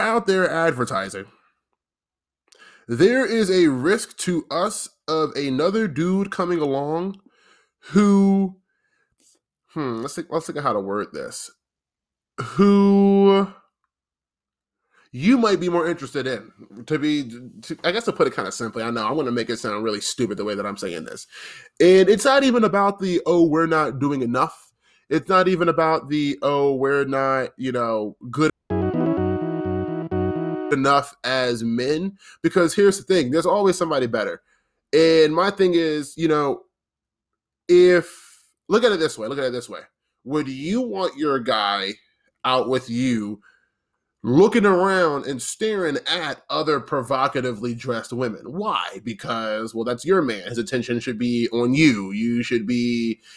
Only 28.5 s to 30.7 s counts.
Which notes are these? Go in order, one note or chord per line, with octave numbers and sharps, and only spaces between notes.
F#2 E4 G#4
D#4 F#4
E3 B3 D#4
F#4
C#4 E4
F#2 D#4 F#4
E3
F#2
E3
F#2 D#4 F#4
E3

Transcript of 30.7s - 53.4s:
enough as men. Because here's the thing there's always somebody better. And my thing is, you know, if, look at it this way, look at it this way. Would you want your guy out with you looking around and staring at other provocatively dressed women. Why? Because, well, that's your man. His attention should be on you. You should be,